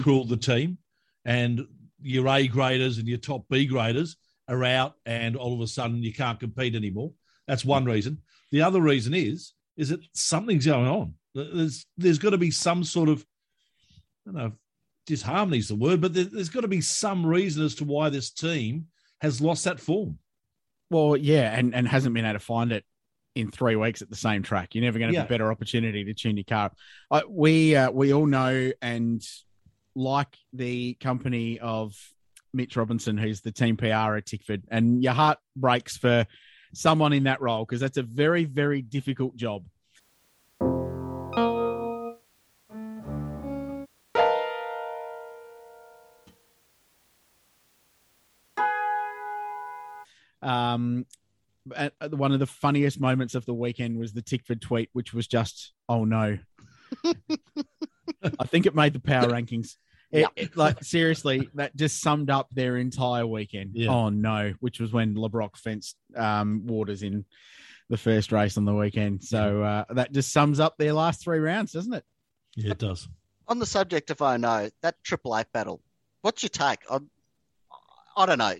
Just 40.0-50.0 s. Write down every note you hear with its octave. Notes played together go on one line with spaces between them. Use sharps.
F2 C3
A#3 D#6
A3
D2 D3
C#4
A#4 B4 D#5 F5 A5
G#4 B4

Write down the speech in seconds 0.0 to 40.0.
cruelled the team, and your A graders and your top B graders are out, and all of a sudden you can't compete anymore. That's one reason. The other reason is is that something's going on. There's there's got to be some sort of I don't know disharmony is the word, but there, there's got to be some reason as to why this team has lost that form. Well, yeah, and, and hasn't been able to find it in three weeks at the same track. You're never going to Yeah. have a better opportunity to tune your car. we uh, we all know and like the company of Mitch Robinson, who's the team PR at Tickford, and your heart breaks for someone in that role because that's a very very difficult job.